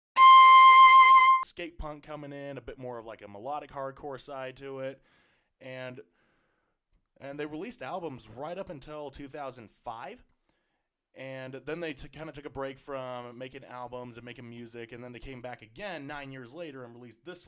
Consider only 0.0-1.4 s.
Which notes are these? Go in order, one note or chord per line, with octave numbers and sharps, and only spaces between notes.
C6